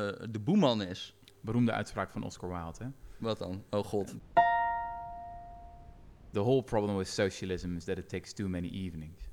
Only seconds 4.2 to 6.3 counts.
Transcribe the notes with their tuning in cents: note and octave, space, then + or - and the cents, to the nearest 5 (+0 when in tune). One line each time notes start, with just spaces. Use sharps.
F5 +0 A#5 +0